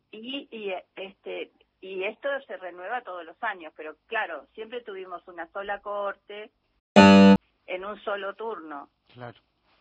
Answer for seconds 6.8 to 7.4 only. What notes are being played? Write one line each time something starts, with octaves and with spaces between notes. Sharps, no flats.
G2